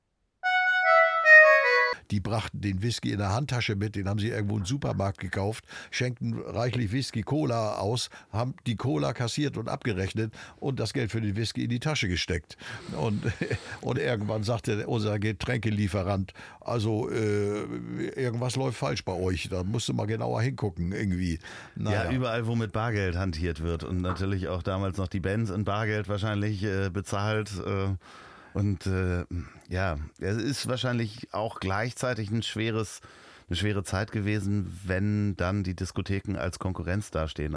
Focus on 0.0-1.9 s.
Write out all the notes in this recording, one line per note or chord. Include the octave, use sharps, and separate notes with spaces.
F#5
F#5
E5
D#5
C#5
B4